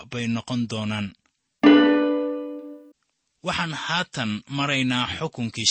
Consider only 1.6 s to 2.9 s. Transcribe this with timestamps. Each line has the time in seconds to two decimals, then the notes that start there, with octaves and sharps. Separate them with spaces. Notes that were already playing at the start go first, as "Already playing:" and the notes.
1.63 D4 B4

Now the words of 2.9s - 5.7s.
Waxaan haatan maraynaa xukunkii